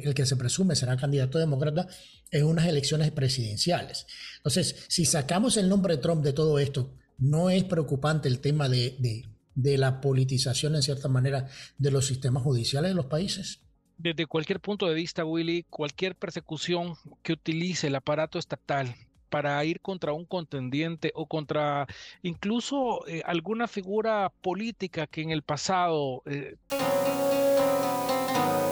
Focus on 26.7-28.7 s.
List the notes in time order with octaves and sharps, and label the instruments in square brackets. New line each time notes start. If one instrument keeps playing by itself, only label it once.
[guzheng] C#4
E2 B2 F#3 C4
C#4
C#4
E2 B2 F#3 C4
B3
C4
C4
G#2 D#3 F#3 B3